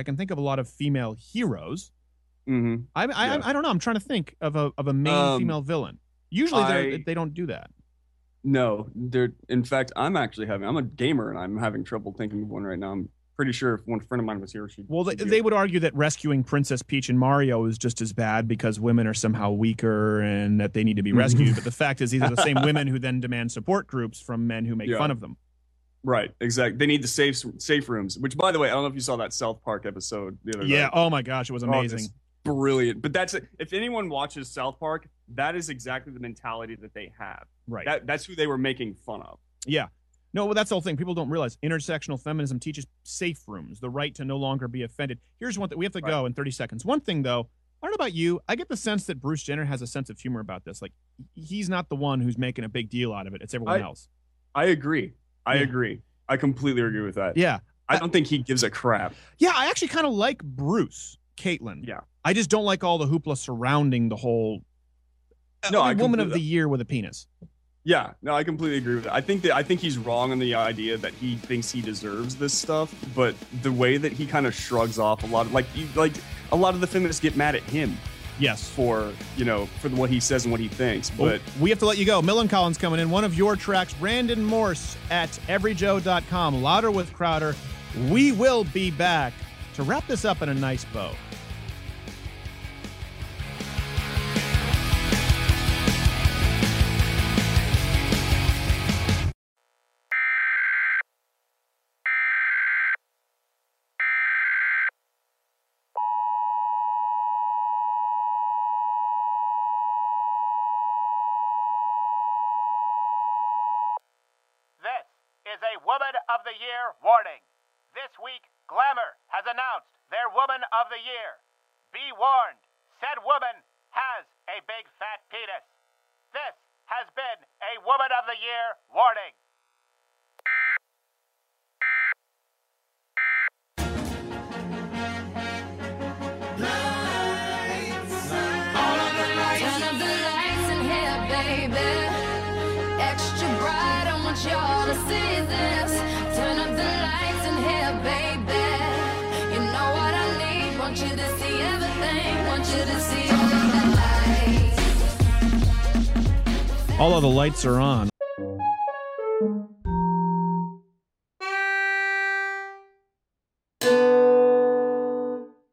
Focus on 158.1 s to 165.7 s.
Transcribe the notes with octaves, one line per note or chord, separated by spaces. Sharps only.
C#5
G2
G#5
C#5
A4
G#3
F3 G4 A#5
G4
D3 B3